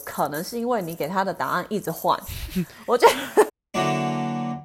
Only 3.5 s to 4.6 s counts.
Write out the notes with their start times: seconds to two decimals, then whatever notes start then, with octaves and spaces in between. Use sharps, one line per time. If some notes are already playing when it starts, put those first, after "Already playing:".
3.74 D3 E3 F#3 A#3 D4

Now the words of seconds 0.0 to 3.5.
可能是因为你给他的答案一直换。我觉得